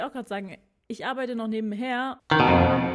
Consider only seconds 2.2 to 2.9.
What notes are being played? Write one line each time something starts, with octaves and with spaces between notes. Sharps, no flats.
D#3
B2
F2